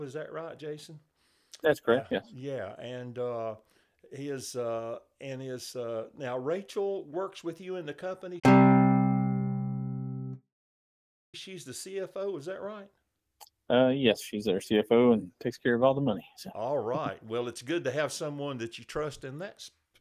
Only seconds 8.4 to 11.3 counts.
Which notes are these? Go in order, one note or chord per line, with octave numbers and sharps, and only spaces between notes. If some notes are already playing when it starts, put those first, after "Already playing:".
C3 G3